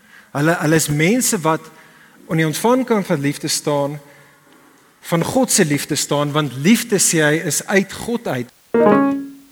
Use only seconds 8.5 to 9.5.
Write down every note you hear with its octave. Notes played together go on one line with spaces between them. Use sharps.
A#3
D#4
G#3
C#4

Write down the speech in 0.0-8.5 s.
Hulle hulle is mense wat aan die ontvangkant van liefde staan van God se liefde staan want liefde sê hy is uit God uit.